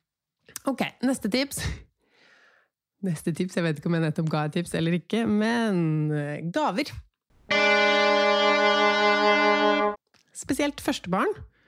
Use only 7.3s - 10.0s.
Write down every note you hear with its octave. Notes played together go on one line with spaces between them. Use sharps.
G#3 D4 D5